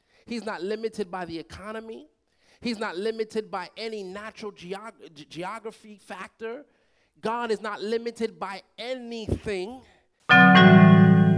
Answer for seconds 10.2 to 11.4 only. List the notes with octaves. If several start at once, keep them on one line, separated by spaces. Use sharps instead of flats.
B2 D3 F#3 C4
A2 E3 G3 F#4 E5